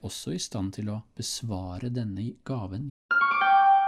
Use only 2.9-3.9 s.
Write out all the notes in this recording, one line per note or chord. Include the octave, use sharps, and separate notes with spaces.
F6
C#6
D6
G5